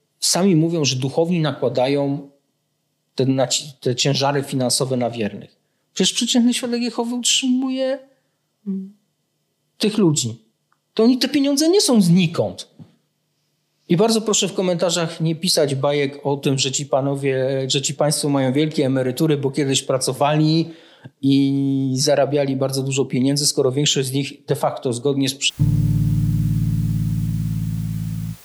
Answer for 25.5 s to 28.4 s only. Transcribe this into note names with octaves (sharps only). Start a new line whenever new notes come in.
A1 D3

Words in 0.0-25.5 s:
sami mówią, że duchowni nakładają te, te ciężary finansowe na wiernych. Przecież przeciętny świadek Jehowy utrzymuje tych ludzi. To oni te pieniądze nie są znikąd. I bardzo proszę w komentarzach nie pisać bajek o tym, że ci panowie, że ci państwo mają wielkie emerytury, bo kiedyś pracowali i zarabiali bardzo dużo pieniędzy, skoro większość z nich de facto zgodnie z